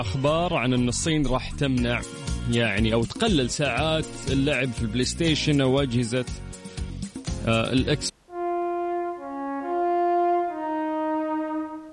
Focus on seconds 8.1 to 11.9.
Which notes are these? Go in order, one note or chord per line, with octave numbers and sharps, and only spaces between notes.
F4
C#4
F4
D#4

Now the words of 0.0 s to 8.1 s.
أخبار عن إن الصين راح تمنع يعني أو تقلل ساعات اللعب في ال PlayStation أو اجهزه ال